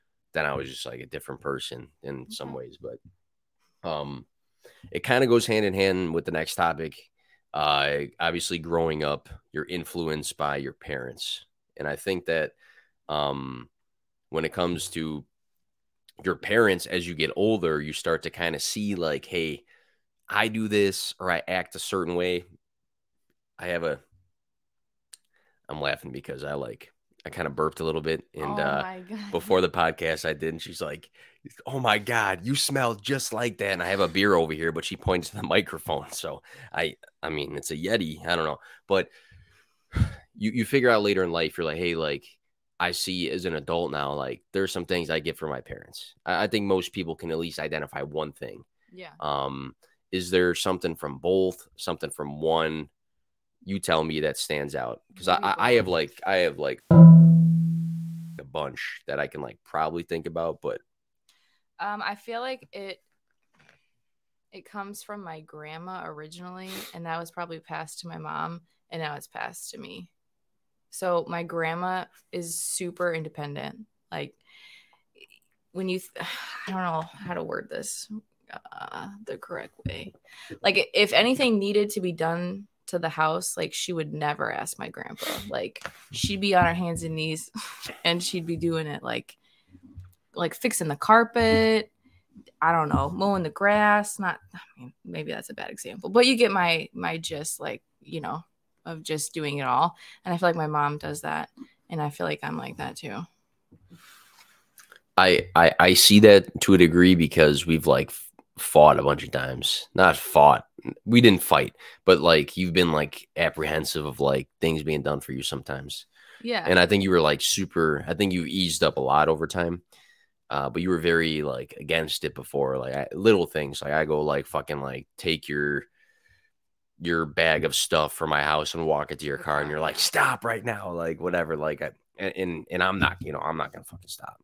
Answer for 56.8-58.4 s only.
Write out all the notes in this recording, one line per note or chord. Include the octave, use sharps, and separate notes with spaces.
E3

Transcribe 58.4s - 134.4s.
a bunch that I can like probably think about, but Um, I feel like it it comes from my grandma originally, and that was probably passed to my mom, and now it's passed to me. So my grandma is super independent. Like when you, th- I don't know how to word this uh, the correct way. Like if anything needed to be done to the house, like she would never ask my grandpa. Like she'd be on her hands and knees, and she'd be doing it like like fixing the carpet. I don't know, mowing the grass. Not, I mean, maybe that's a bad example, but you get my my gist. Like you know, of just doing it all. And I feel like my mom does that, and I feel like I'm like that too. I, I I see that to a degree because we've like fought a bunch of times. Not fought. We didn't fight, but like you've been like apprehensive of like things being done for you sometimes. Yeah, And I think you were like super I think you eased up a lot over time. Uh, but you were very like against it before, like I, little things. Like I go like fucking like take your your bag of stuff from my house and walk it to your car, and you're like, stop right now, like whatever. Like I and and, and I'm not, you know, I'm not gonna fucking stop.